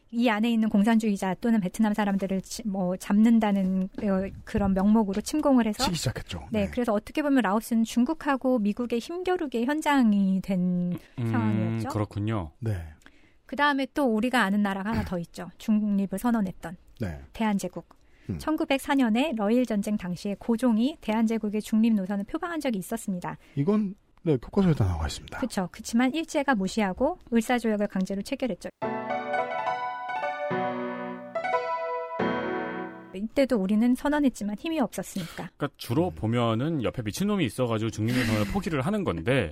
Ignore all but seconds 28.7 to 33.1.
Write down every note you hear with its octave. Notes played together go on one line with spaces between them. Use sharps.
B2 A3 E5 A5
D5 F#5
F#5
B4 E5
F#5
A5
F#5 B5
F#5
A5
D5 F#5
B2 F#3 B3
E5
F#5
B4 E5
E2 B2 F#3 A3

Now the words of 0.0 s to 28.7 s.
이 안에 있는 공산주의자 또는 베트남 사람들을 치- 뭐 잡는다는 어, 그런 명목으로 침공을 해서 치기 시작했죠. 네, 그래서 어떻게 보면 라오스는 중국하고 미국의 힘겨루기의 현장이 된 음, 상황이었죠. 그렇군요. 네. 그 다음에 또 우리가 아는 나라가 하나 더 있죠. 중립을 선언했던 네. 대한제국. 음. 1904년에 러일 전쟁 당시에 고종이 대한제국의 중립 노선을 표방한 적이 있었습니다. 이건 네 교과서에도 나와 있습니다. 그렇죠. 그렇지만 일제가 무시하고 을사조약을 강제로 체결했죠.